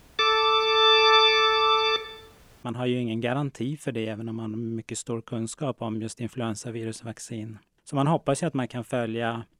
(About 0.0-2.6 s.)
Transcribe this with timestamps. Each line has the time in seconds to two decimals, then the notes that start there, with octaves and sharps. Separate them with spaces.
0.19 A4 A5 D6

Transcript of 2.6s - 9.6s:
Man har ju ingen garanti för det även om man har mycket stor kunskap om just influensavirusvaccin. Så man hoppas ju att man kan följa